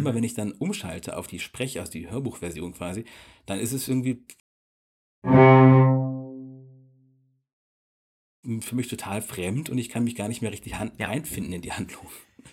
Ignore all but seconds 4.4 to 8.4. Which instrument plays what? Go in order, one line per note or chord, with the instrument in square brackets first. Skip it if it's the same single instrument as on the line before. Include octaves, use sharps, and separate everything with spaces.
[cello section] C3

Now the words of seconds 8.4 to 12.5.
für mich total fremd und ich kann mich gar nicht mehr richtig Ja. reinfinden in die Handlung.